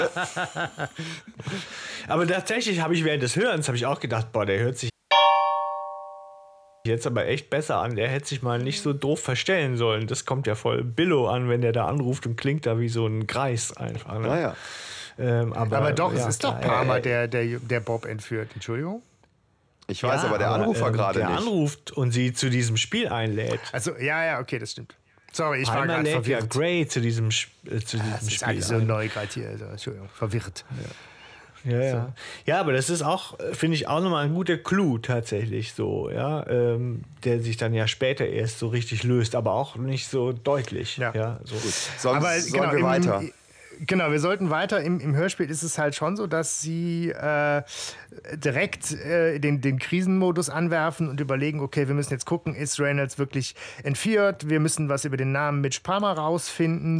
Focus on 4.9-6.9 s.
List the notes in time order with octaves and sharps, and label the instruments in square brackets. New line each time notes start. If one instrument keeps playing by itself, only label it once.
[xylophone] D5 G5 A#5 C6 C#6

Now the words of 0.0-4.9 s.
Aber tatsächlich habe ich während des Hörens habe ich auch gedacht, boah, der hört sich